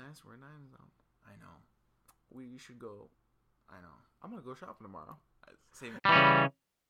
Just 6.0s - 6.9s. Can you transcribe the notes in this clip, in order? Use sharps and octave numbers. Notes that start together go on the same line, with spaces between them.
C#3 E3 G3 C#4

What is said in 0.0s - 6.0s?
Warriors Nine is out. I know. We should go. I know. I'm gonna go shopping tomorrow. Same